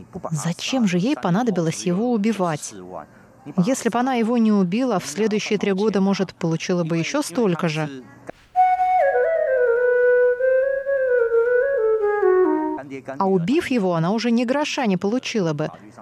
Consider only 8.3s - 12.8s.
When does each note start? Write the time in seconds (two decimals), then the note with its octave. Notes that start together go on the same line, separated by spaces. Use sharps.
8.56 F#5
8.78 F#5
9.01 C#5
9.13 B4
9.24 E5
9.36 D#5
9.47 C5
9.57 B4
9.67 A#4
9.77 B4
10.39 C5
10.63 C#5
10.85 C#5
10.97 C5
11.08 B4
11.19 A#4
11.31 A#4
11.46 B4
11.62 C#5
11.77 A4
11.99 G#4
12.22 F#4
12.45 D#4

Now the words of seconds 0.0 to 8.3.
Зачем же ей понадобилось его убивать? Если бы она его не убила, в следующие три года, может, получила бы еще столько же.